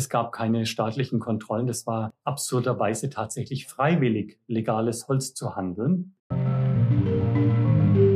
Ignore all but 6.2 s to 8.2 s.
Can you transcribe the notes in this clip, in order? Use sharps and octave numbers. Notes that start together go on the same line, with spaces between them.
C3 F3
G#3
F3
A#2 A#3
D4
G2
A#4
C3
A#2 G#3
D4
G#3
A#2 D#3
G#2
G3
G#2
G4